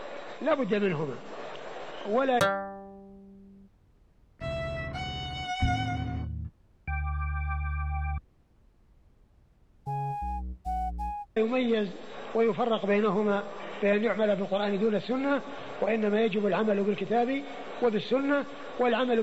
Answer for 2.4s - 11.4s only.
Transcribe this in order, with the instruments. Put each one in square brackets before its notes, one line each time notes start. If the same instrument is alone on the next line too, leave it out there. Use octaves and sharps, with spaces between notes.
[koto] G3
[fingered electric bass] E1 C#2 [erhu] E5
[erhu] F#5
[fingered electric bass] E1 C4 [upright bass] D#2 A2
[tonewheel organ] D2 G5 D6
[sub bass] C#3 [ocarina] G#5
[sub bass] B1
[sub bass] A#1 [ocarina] F#5
[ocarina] G#5